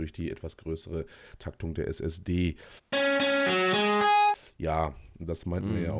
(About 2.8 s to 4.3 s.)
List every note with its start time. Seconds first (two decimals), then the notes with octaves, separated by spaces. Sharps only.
2.93 C#4
3.20 C#4
3.47 F#3
3.74 G#3
4.01 G#4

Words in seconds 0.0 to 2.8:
durch die etwas größere Taktung der SSD.